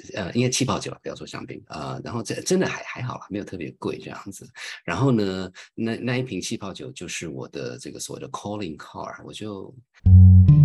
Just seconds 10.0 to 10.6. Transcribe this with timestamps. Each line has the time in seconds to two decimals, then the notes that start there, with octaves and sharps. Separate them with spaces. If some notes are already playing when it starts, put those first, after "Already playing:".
10.06 F#2
10.48 D3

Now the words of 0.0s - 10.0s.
呃，应该气泡酒了，不要说香槟啊。然后这真的还还好啦，没有特别贵这样子。然后呢，那那一瓶气泡酒就是我的这个所谓的 calling card，我就